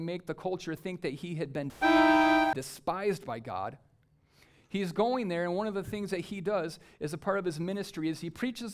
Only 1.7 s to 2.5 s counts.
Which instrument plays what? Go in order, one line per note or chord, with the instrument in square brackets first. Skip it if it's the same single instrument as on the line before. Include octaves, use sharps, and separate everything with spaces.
[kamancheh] D#4 E4 [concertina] G5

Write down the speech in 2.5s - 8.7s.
despised by God. He's going there, and one of the things that he does as a part of his ministry is he preaches